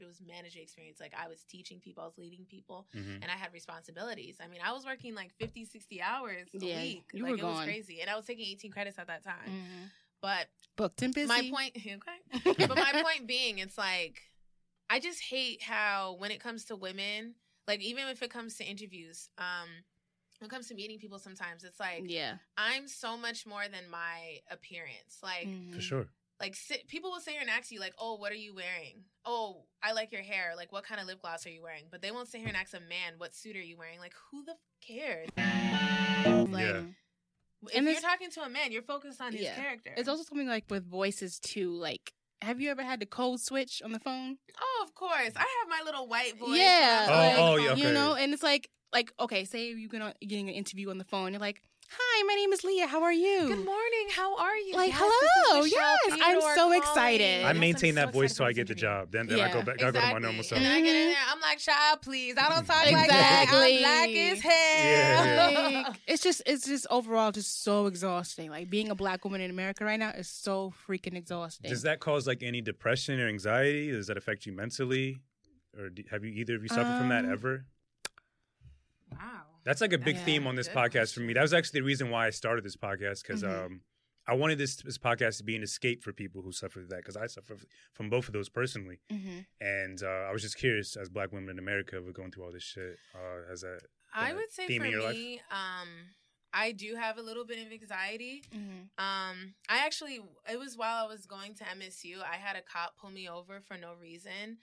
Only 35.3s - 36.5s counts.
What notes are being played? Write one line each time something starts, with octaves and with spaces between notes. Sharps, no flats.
A#2 F#3 G3
A4 F#5
A#2 B3 D#5